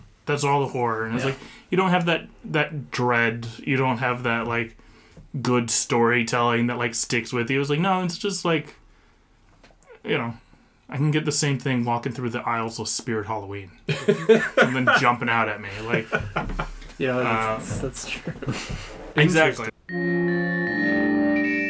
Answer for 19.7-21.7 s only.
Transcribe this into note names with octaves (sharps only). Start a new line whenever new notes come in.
F3 C#4 F4 A#6
A6
A2 G3 D4 A#6
D7
C#7 E7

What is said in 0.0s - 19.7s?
that's all the horror, and it's Yeah. like you don't have that that dread, you don't have that like good storytelling that like sticks with you. It's like no, it's just like you know. I can get the same thing walking through the aisles of Spirit Halloween, and then jumping out at me like Yeah, that's, um, that's true. exactly